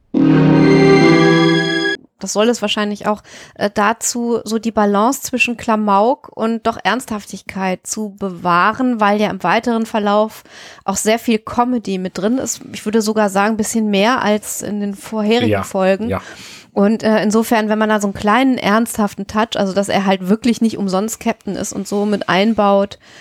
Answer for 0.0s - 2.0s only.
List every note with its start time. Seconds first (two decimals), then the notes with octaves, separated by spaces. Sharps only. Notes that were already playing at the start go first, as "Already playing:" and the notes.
0.14 D#1 D#3 F#3 D#4
0.49 G4 C7
1.01 E3 G#6